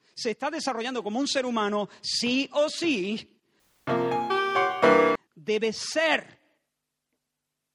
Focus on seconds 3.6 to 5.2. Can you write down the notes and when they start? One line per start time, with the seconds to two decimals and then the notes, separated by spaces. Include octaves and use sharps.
3.87 C3 F3 A#3
4.11 G#5
4.30 G4
4.55 C#5 F#5 C6
4.82 G2 E3 G3 A#3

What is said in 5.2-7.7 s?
debe ser